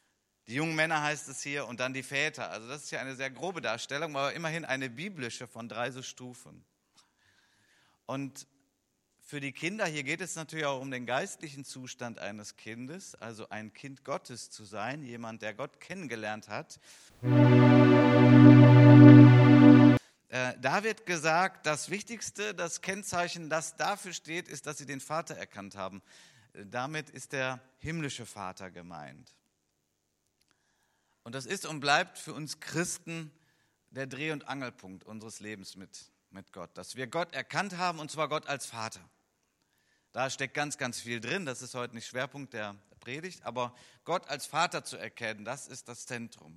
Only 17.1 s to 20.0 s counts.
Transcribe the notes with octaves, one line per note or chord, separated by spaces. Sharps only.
B2 D4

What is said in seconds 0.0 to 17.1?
die jungen Männer heißt es hier und dann die Väter. Also das ist ja eine sehr grobe Darstellung, aber immerhin eine biblische von drei so Stufen. Und für die Kinder, hier geht es natürlich auch um den geistlichen Zustand eines Kindes, also ein Kind Gottes zu sein, jemand, der Gott kennengelernt hat.